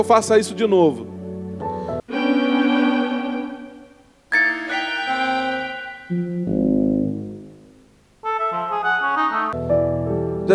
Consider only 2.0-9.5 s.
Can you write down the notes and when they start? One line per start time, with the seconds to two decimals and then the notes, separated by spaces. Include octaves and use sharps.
2.12 B3 C#4 D4 G5
4.32 A#3 D#4 E4 G#6 A6 C#7
4.70 G5 F#6 B6 F7
5.07 D#2 C4
6.11 F3
6.47 G#1
8.25 A4
8.40 E5
8.52 F3
8.71 G#4
8.84 F#5
9.03 C#4
9.16 D#4
9.32 A3